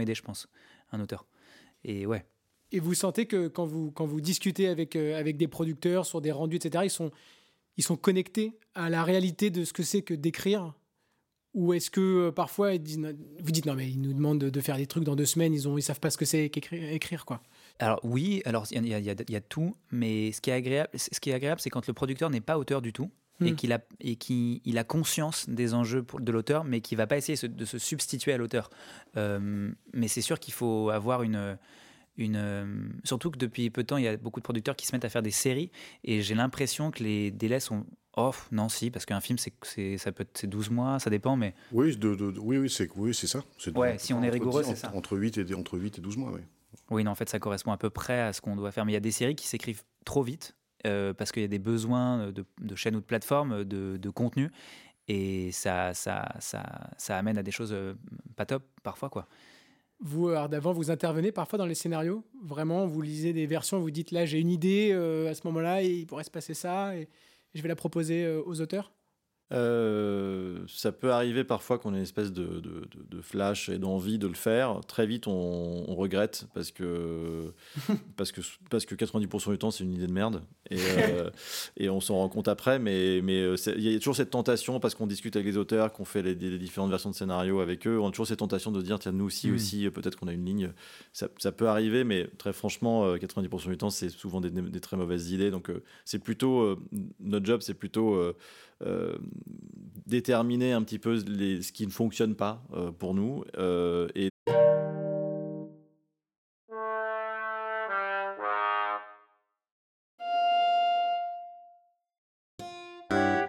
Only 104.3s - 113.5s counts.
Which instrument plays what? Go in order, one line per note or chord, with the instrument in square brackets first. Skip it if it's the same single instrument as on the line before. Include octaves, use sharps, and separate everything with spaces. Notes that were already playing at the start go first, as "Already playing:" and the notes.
[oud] D#3 G3 A#4
[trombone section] A3
G3
G#2
[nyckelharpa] F5
[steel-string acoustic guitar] F4
[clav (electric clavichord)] G2 [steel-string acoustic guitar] E4 [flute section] G4 C#5 [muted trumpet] F#5